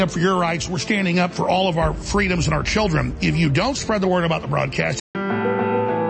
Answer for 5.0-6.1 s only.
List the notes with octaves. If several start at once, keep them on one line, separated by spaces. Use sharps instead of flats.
G3
A2
B3
A2
B3
E3